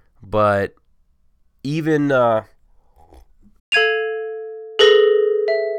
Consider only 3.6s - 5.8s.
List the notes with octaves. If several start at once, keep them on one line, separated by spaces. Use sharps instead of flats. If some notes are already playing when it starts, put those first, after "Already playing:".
A4 F5 G#6 D#7 F7
G#4 A4 B4 A#6
E5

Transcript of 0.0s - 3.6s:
but even uh,